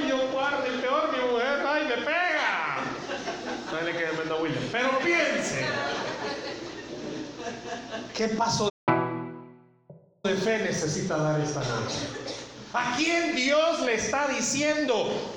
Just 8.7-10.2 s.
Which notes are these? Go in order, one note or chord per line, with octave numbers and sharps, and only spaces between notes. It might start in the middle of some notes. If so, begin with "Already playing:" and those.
B2 E3 E4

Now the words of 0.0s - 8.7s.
Dios guarde, peor mi mujer, ay, me pega. No le quede William. Pero piense, ¿qué paso